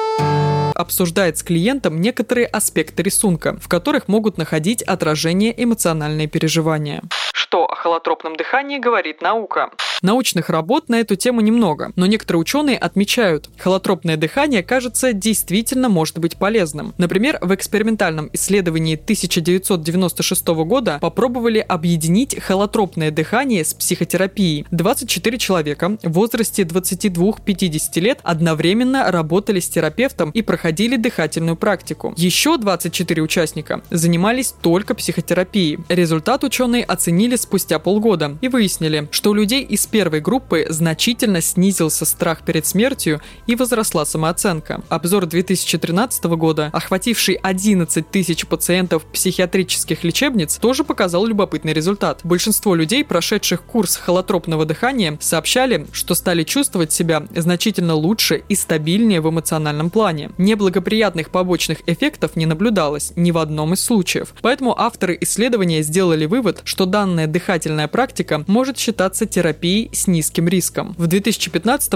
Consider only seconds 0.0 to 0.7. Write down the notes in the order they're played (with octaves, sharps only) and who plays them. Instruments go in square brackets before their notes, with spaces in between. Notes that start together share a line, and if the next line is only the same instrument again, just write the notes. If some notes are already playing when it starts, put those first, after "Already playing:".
Already playing: [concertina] A4
[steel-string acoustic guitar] G2 D3 F#3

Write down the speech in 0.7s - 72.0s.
обсуждает с клиентом некоторые аспекты рисунка, в которых могут находить отражение эмоциональные переживания. Что о холотропном дыхании говорит наука? Научных работ на эту тему немного, но некоторые ученые отмечают, холотропное дыхание, кажется, действительно может быть полезным. Например, в экспериментальном исследовании 1996 года попробовали объединить холотропное дыхание с психотерапией. 24 человека в возрасте 22-50 лет одновременно работали с терапевтом и проходили дыхательную практику. Еще 24 участника занимались только психотерапией. Результат ученые оценили спустя полгода и выяснили, что у людей из первой группы значительно снизился страх перед смертью и возросла самооценка. Обзор 2013 года, охвативший 11 тысяч пациентов психиатрических лечебниц, тоже показал любопытный результат. Большинство людей, прошедших курс холотропного дыхания, сообщали, что стали чувствовать себя значительно лучше и стабильнее в эмоциональном плане. Неблагоприятных побочных эффектов не наблюдалось ни в одном из случаев. Поэтому авторы исследования сделали вывод, что данная дыхательная практика может считаться терапией с низким риском. В 2015